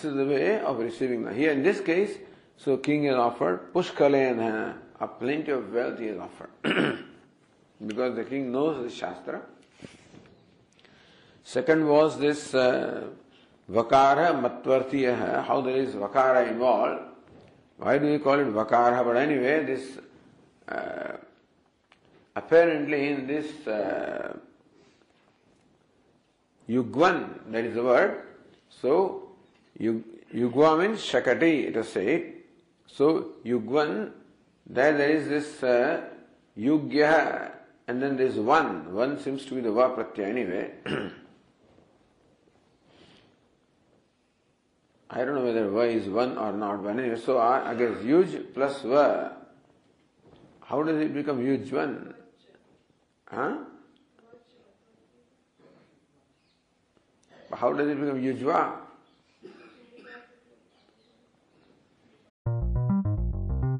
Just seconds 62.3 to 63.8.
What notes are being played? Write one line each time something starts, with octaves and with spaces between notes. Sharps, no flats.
A#2
A#1
B2
G3
G#2
A#1
F#1
C2
C3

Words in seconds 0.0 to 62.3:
is the way of receiving. Here in this case, so king is offered pushkalena a plenty of wealth is offered. because the king knows the Shastra. Second was this uh, Vakara Matvartiya, how there is Vakara involved. Why do we call it Vakara? But anyway, this uh, apparently in this uh, Yugwan, that is the word. So, Yugwa means Shakati, it is said. So, Yugwan there there is this uh, yugya and then there is one. One seems to be the va anyway. I don't know whether va is one or not, but anyway, so I, guess yuj plus va. How does it become yuj one? Huh? How does it become yujva?